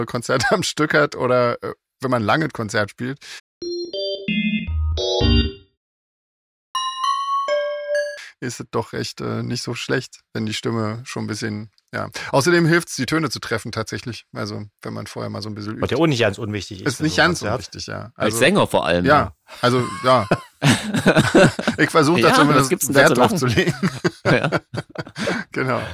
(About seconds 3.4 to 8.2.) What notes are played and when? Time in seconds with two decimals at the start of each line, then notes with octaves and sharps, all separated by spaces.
3.62 F4
3.93 G4 D5
4.28 F3 G#3 A3
4.67 D#2
4.98 F#4 A#4 B4 D5 E5 G#5
5.21 C2 F#2 A#2 A#3 D4 G4
6.75 C6
7.04 C#6
7.48 D5
7.95 G#6